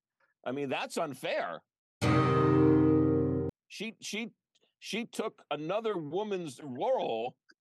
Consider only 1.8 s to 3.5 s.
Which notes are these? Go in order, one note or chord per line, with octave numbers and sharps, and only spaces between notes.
F#2 C3 D#3